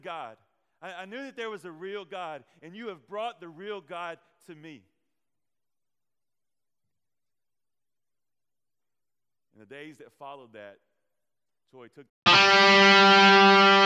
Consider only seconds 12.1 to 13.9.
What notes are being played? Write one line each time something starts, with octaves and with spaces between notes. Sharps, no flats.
F3
G3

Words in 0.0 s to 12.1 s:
God. I, I knew that there was a real God, and you have brought the real God to me. In the days that followed that, Choi took